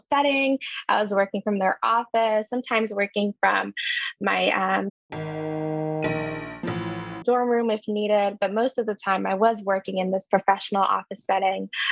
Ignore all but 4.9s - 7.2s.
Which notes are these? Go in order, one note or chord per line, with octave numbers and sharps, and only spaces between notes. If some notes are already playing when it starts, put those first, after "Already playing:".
G#1 D#3
A#1 D#7
A1 A2 F3